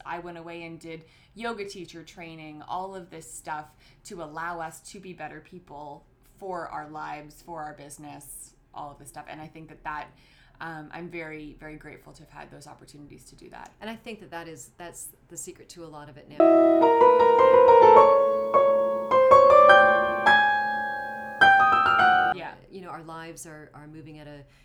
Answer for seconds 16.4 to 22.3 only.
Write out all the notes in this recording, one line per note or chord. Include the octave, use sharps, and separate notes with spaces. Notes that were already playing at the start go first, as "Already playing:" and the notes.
Already playing: E4 F#4 D#5 E5
A#4 A#5
B4 B5
A#4 A#5
C5 C6
B4 B5
A#4 A#5
A4 A5
C#5 C#6
C#5 C#6
C5 C6
C#5 C#6
D5 D6
G5 G6
G#5 G#6
G5 G6
D#6
E6
F6
F#5 F#6